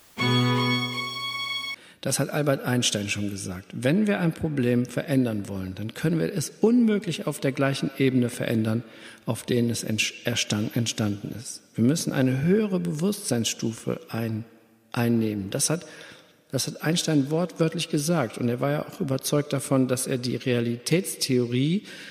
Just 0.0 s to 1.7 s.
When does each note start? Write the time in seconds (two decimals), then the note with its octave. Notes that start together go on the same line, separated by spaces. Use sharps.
0.18 B2 G#3 B3 C#6
0.54 C#6
0.91 C#6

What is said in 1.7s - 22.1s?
Das hat Albert Einstein schon gesagt. Wenn wir ein Problem verändern wollen, dann können wir es unmöglich auf der gleichen Ebene verändern, auf denen es entstanden ist. Wir müssen eine höhere Bewusstseinsstufe ein, einnehmen. Das hat, das hat Einstein wortwörtlich gesagt. Und er war ja auch überzeugt davon, dass er die Realitätstheorie,